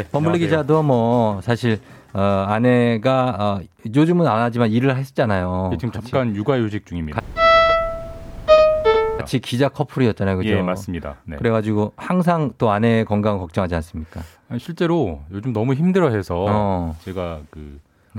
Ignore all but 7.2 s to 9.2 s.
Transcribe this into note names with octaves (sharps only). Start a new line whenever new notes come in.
E5
D#5
A4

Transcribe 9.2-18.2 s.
같이 기자 커플이었잖아요. 그죠? 예, 맞습니다. 네. 그래가지고 항상 또 아내의 건강 걱정하지 않습니까? 아니, 실제로 요즘 너무 힘들어해서 어. 제가 그